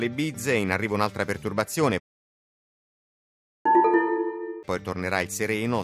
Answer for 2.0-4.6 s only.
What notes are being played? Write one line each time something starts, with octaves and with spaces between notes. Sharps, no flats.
D#4
F4
A4
E4